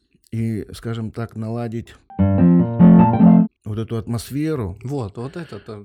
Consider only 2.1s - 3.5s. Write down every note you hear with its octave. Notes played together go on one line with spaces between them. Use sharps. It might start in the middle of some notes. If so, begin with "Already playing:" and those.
Already playing: G5
G2
F3 C4
A#2
F3 A3 C4
A#2 A5
G5
F3 A3 C4
F5